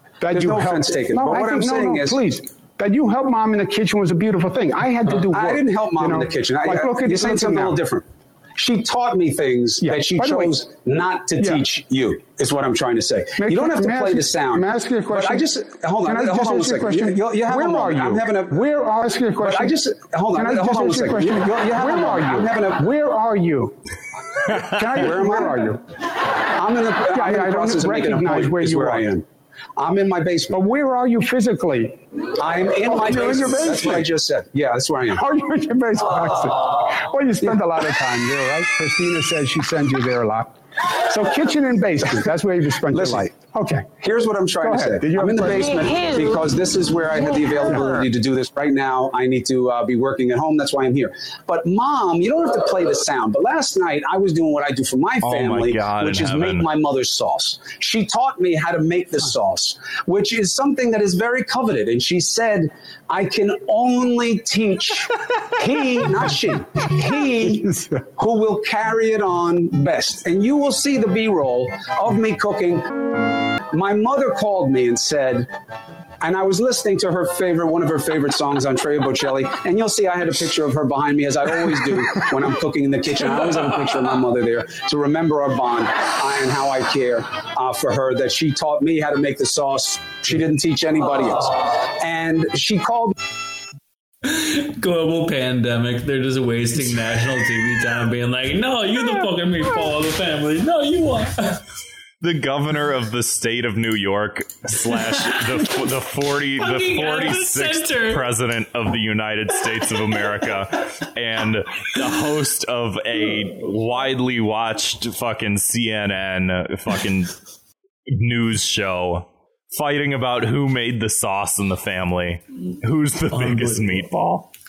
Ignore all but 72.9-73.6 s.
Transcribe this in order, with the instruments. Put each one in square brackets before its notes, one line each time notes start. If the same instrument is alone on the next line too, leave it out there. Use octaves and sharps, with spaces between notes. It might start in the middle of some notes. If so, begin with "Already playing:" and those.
Already playing: [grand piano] A#3 C#4
[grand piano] A2 [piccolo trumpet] F5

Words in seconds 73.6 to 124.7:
My mother called me and said, and I was listening to her favorite, one of her favorite songs, on Andrea Bocelli, and you'll see I had a picture of her behind me, as I always do when I'm cooking in the kitchen. I always have a picture of my mother there to remember our bond and how I care uh, for her. That she taught me how to make the sauce. She didn't teach anybody else, and she called Global pandemic. They're just wasting national TV time being like, no, you the fucking meatball of the family. No, you are. The governor of the state of New York slash the the forty the Fucking out of forty the president of the United States of America and the host of a widely watched fucking CNN fucking news show fighting about who made the sauce in the family, who's the biggest meatball.